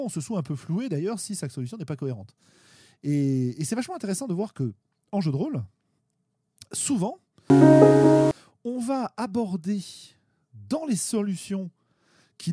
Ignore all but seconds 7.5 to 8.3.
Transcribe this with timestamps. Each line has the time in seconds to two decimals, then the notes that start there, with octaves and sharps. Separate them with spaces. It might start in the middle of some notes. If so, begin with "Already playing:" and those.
Already playing: C#3 F#4
7.61 D#4
7.81 G#4
8.03 D#4